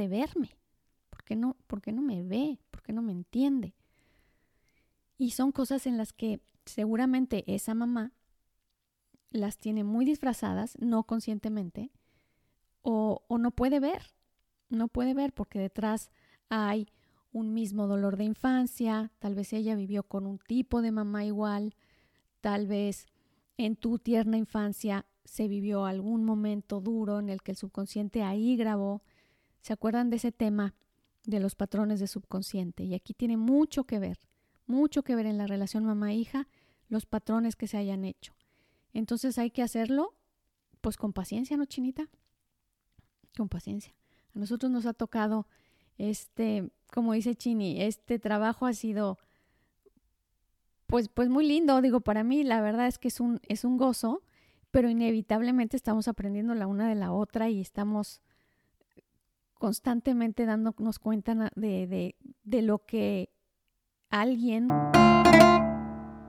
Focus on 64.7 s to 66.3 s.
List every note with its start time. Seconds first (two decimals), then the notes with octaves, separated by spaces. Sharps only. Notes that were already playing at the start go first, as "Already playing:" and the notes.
Already playing: D3
64.93 D2 F4
65.25 D2 F4
65.33 E4
65.40 F4